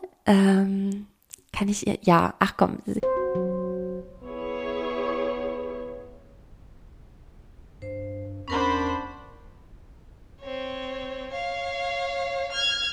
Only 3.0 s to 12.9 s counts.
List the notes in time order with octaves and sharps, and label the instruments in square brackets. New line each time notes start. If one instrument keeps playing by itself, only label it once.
[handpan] C5
F#4
F#3
[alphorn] B3 [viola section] E4 G#4 C#5
[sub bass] G2 [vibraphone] C5
[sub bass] E2 [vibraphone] C#4 A#4 F#5 [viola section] D4 C5 B5
[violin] C4 C#5
C#5 F5
F6 G#6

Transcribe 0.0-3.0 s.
ähm, kann ich ihr, ja, ach komm,